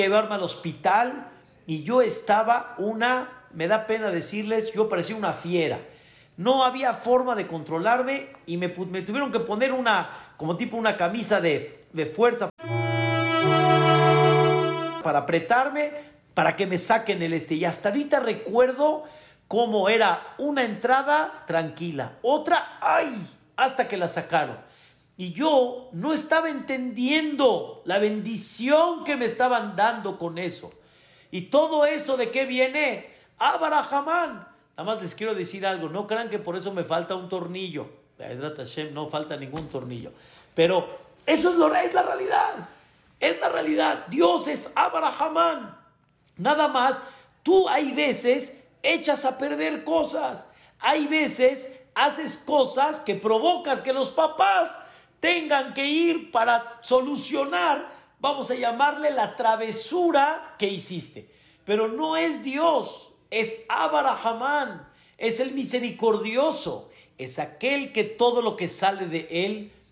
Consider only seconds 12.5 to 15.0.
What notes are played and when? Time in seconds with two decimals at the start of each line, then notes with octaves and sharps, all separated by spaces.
12.64 A#2 E4
13.43 D3 F#4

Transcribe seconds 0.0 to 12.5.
llevarme al hospital y yo estaba una, me da pena decirles, yo parecía una fiera. No había forma de controlarme y me, me tuvieron que poner una, como tipo una camisa de, de fuerza